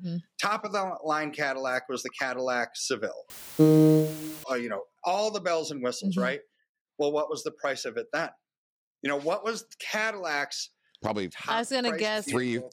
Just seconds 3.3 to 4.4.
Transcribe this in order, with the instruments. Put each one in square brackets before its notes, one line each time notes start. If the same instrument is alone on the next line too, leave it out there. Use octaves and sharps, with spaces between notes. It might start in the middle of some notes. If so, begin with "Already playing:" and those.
[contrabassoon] D#3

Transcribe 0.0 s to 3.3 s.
Mhm. Top of the line Cadillac was the Cadillac Seville.